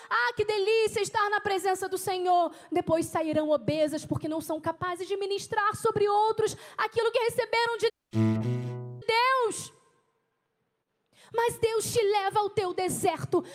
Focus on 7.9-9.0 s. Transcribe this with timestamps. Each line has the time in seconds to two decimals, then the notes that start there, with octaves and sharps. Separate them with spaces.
8.14 A2
8.45 B2